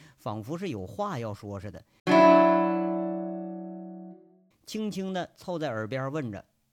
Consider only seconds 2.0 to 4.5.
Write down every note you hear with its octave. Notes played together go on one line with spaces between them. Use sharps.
F#3 D4 E4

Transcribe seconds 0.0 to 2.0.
仿佛是有话要说似的，